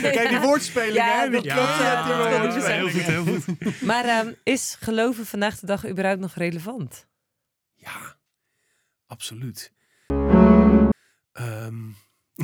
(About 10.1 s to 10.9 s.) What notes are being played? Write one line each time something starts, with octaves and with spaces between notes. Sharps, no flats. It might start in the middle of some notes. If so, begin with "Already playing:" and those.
Already playing: C#2 C#3
F#3 A3